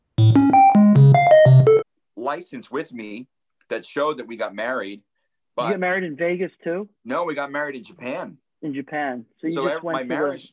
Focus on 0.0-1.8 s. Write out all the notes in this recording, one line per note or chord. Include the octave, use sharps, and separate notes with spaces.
A2
C#4
G5
G#3
C#3
F5
D#5
C3
A4